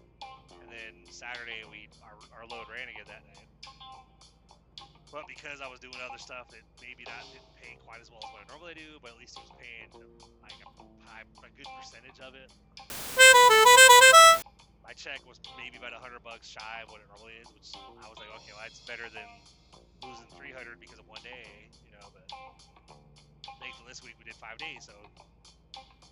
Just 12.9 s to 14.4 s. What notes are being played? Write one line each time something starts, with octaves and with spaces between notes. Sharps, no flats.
C5
B4
A4
B4
C5
B4
C5
E5